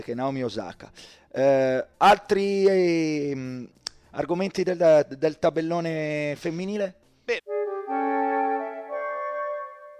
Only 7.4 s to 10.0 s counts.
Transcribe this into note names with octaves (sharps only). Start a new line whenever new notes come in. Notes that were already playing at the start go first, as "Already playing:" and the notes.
G#4 D5
G4
C#4 A4 G5 A5
E5
C5 D5 C#6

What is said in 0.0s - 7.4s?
che Naomi Osaka. Eh, altri eh, argomenti del, del, tabellone femminile? Beh,